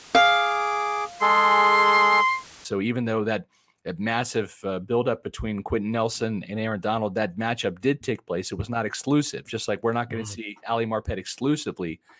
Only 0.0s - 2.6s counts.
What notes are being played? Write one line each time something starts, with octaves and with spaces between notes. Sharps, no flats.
G#4 F5 D6
G#3 G#4 A4 C6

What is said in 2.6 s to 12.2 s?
So even though that a massive uh, buildup between Quenton Nelson and Aaron Donald. That matchup did take place. It was not exclusive, just like we're not going to Mhm. see Ali Marpet exclusively